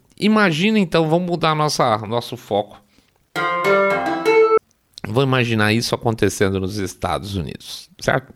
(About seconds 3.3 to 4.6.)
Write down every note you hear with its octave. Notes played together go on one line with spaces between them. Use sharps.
F3
G3
F2
E4
A4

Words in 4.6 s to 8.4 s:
Vou imaginar isso acontecendo nos Estados Unidos, certo?